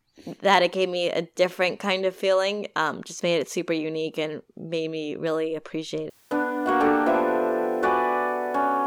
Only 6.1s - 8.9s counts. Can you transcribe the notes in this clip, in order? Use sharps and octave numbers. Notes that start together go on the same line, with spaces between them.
B3 D4
A#3 F#4 F#5
A#3 D4 G4 A4
F3 B3 E5
F#4 B4 D5 G#5
C#4